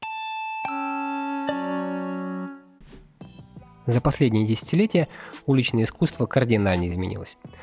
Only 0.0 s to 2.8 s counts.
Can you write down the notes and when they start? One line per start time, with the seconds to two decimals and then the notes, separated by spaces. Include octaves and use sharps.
0.03 A5
0.65 C#4 G5 E6
1.49 F#3 D5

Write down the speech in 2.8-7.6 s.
За последние десятилетия уличное искусство кардинально изменилось.